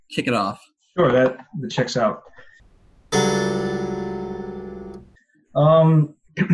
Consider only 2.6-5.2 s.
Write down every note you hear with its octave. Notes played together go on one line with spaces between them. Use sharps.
C#2 F#3 G3 D4 A4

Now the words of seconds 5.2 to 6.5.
Um,